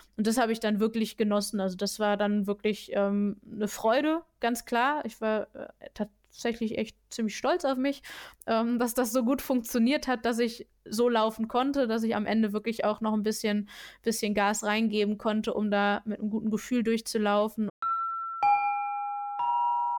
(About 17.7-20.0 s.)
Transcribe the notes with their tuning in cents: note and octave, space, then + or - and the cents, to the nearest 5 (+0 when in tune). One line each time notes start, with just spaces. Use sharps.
E6 +35
G#5 -30
A#5 +45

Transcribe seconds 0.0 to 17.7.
Und das habe ich dann wirklich genossen. Also das war dann wirklich ähm, eine Freude, ganz klar. Ich war äh, tatsächlich echt ziemlich stolz auf mich, ähm, dass das so gut funktioniert hat, dass ich so laufen konnte, dass ich am Ende wirklich auch noch ein bisschen, bisschen Gas reingeben konnte, um da mit einem guten Gefühl durchzulaufen.